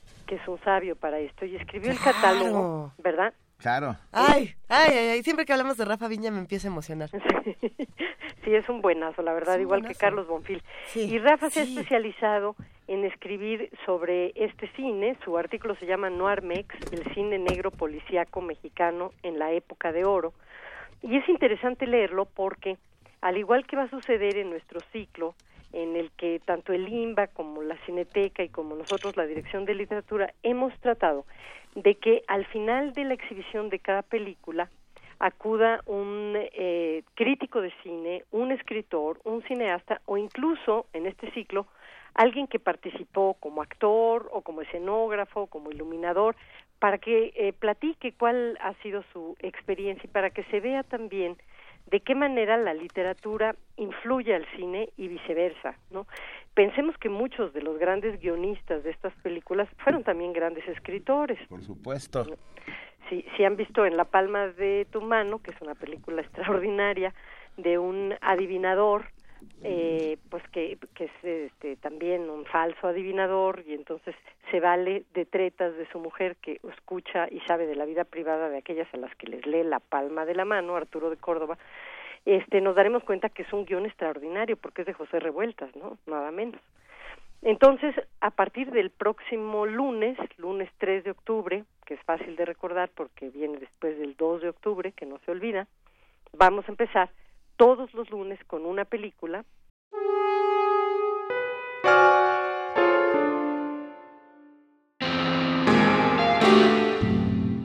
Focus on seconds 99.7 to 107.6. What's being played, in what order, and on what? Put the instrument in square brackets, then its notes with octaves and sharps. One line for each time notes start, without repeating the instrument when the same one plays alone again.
[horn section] G4 G#4
[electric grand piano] B4
F#4 C5 D5 F#5 G#5 F6
F4 G#4 A4 C5 C#5 A5
D4
[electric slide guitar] E2 C4
[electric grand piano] D#2 A#2 G#3
[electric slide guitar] F5
[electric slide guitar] D3 D4 B4 [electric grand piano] A3 F#4 G4
[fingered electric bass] A#1 F#2 A2 C3